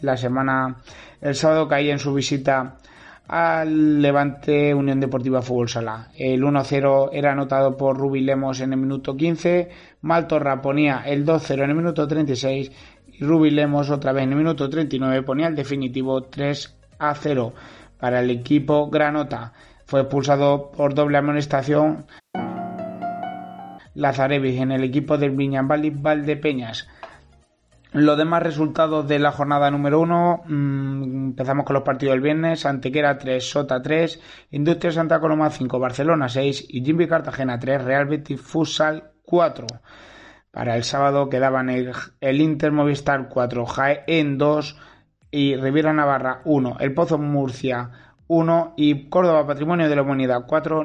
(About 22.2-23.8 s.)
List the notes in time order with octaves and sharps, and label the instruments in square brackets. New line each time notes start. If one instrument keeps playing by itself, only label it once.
[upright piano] F#3 F#5
B1 A2
F5
E5
F5
F#5
G5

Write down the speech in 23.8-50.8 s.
Lazarevis en el equipo del Viñambali Valdepeñas. Los demás resultados de la jornada número 1, mm, empezamos con los partidos del viernes, Antequera 3, Sota 3, Industria Santa Coloma 5, Barcelona 6 y Jimmy Cartagena 3, Real Betis Futsal 4. Para el sábado quedaban el, el Inter Movistar 4, Jaén 2 y Riviera Navarra 1, el Pozo Murcia 1 y Córdoba Patrimonio de la Humanidad 4,